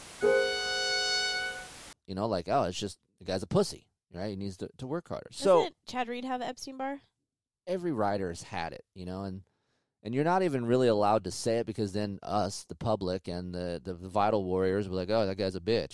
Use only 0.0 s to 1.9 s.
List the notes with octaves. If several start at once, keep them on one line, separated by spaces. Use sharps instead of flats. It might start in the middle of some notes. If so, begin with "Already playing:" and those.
G#4 A#4 C5 F#5